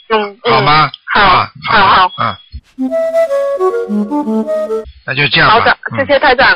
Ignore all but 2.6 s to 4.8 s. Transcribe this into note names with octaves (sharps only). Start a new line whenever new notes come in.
C4
E5
E5
C#5
F#4
A#4
G#3
D4
A3
D#5
A4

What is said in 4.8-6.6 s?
那就这样吧。好的，谢谢台长。